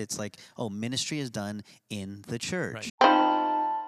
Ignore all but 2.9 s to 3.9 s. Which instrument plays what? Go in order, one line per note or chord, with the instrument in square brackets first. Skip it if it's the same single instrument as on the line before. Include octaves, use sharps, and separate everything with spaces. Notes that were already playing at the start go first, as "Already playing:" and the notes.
[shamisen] F3 C4 [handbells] D#4 B5 [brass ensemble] A5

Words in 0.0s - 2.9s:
It's like, oh, ministry is done in the church. Right.